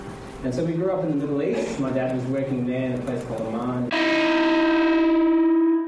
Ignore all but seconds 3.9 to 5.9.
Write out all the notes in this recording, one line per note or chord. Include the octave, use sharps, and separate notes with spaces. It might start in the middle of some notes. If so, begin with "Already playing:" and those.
D#4 E4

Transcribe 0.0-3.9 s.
and so we grew up in the Middle East. My dad was working there in a place called Amman.